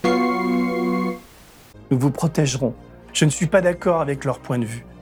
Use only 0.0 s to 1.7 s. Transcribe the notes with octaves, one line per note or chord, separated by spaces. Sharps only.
F#3 B3 F4 C#6 C7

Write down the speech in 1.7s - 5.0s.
nous vous protégerons. Je ne suis pas d'accord avec leur point de vue.